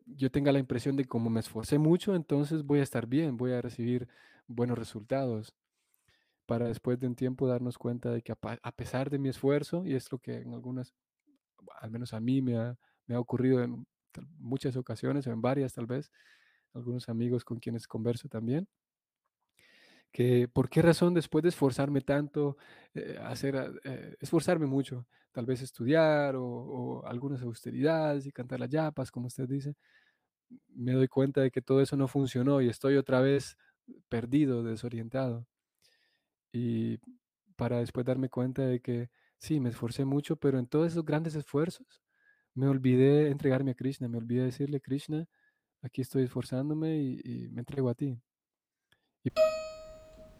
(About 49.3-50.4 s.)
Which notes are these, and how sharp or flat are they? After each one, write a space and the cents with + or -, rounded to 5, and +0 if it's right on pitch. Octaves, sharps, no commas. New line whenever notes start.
D#5 +20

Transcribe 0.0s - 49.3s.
yo tenga la impresión de que como me esforcé mucho, entonces voy a estar bien, voy a recibir buenos resultados. Para después de un tiempo darnos cuenta de que a, pesar de mi esfuerzo, y es lo que en algunas, al menos a mí me ha, me ha ocurrido en muchas ocasiones, o en varias tal vez, algunos amigos con quienes converso también, por qué razón después de esforzarme tanto, eh, hacer, eh, esforzarme mucho, tal vez estudiar o, algunas austeridades y cantar las yapas, como usted dice, me doy cuenta de que todo eso no funcionó y estoy otra vez perdido, desorientado. Y para después darme cuenta de que sí, me esforcé mucho, pero en todos esos grandes esfuerzos me olvidé entregarme a Krishna, me olvidé decirle, Krishna, aquí estoy esforzándome y me entrego a ti y